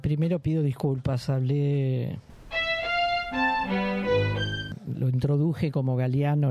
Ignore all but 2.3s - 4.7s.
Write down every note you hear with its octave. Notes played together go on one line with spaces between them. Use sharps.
E5
F5
C4 A5
G3 B3
G#1 B4
G6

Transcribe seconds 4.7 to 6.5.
lo introduje como Galeano